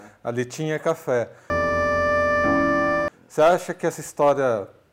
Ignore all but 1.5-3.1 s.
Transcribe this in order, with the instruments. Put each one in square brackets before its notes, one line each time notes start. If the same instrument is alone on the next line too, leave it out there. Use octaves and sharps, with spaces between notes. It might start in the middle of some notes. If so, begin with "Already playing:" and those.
Already playing: [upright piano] F1 E2 E3 [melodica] D5
[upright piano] C#2 C#3 E3